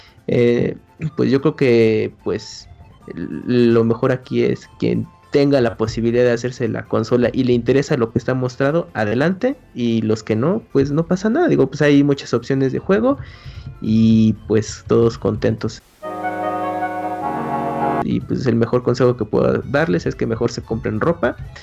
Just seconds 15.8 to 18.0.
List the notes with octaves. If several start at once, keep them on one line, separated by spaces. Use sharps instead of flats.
G#2 F#3 D#5
F#5
D#5
C#5
F#5
D#4
D#2 C#3 F#3 C#4
A#3
C#4
A#3
C#4